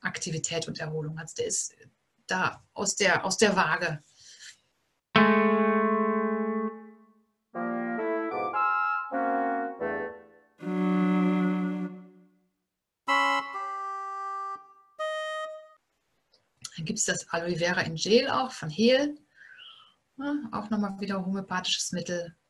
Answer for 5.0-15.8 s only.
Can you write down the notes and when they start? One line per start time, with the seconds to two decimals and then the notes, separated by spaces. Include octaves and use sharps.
5.16 G#3 A3
7.55 F3 G3 A#3
7.98 A3 E4
8.31 G#2 B2 F3 F#5 D6
8.54 G#5 C6 E6 F6
9.12 A#3 C4 C#4 F#4
9.80 E2 G2 A3
10.63 F#3 D4
13.08 C#4 B5 C6 E6
13.54 G4
14.99 D#5